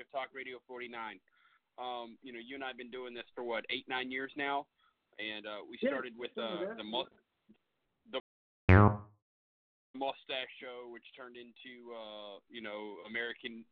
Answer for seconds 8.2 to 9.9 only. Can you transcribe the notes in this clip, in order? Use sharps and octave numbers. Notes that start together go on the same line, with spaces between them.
F#2
G#2